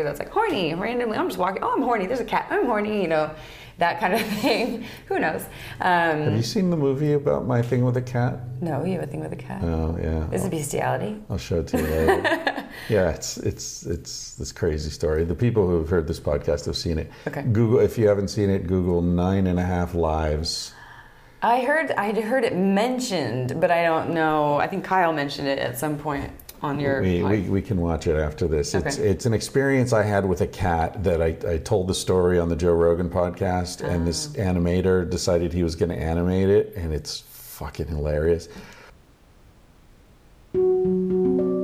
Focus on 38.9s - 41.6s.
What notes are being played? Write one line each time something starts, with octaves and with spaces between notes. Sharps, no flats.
F#4
F#3
F#4
C4
D5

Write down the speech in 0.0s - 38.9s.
That's like horny randomly. I'm just walking. Oh, I'm horny. There's a cat. I'm horny. You know, that kind of thing. Who knows? Have Um, you seen the movie about my thing with a cat? no, you have a thing with a cat. Oh yeah. Is it bestiality? I'll show it to you later. yeah, it's it's it's this crazy story. The people who have heard this podcast have seen it. Okay. Google if you haven't seen it, Google nine and a half lives. I heard I heard it mentioned, but I don't know. I think Kyle mentioned it at some point on your. We, we, we can watch it after this. It's Okay. it's an experience I had with a cat that I, I told the story on the Joe Rogan podcast, and this Ah. animator decided he was going to animate it, and it's fucking hilarious.